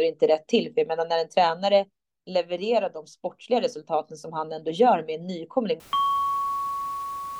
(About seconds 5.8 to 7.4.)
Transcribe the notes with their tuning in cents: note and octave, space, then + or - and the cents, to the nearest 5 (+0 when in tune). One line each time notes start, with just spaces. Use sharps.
C#6 +10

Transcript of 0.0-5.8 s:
inte rätt till. För jag menar, när en tränare levererar de sportsliga resultaten som han ändå gör med en nykomling,